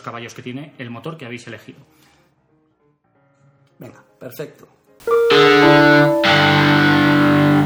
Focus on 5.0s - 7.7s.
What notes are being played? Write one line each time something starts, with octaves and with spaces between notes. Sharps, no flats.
A#4 D6
D3 G#4 E6
E4 D5 A5
G2 D3